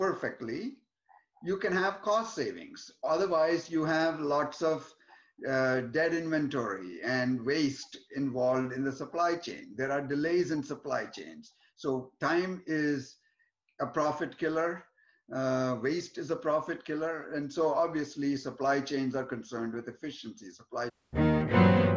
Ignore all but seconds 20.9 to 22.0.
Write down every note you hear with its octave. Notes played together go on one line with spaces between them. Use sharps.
D#2 D#3
G2 A#2 E3 F#3 B3 C4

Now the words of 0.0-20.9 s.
perfectly, you can have cost savings. Otherwise, you have lots of uh, dead inventory and waste involved in the supply chain. There are delays in supply chains. So time is a profit killer uh, waste is a profit killer. And so obviously supply chains are concerned with efficiency. Supply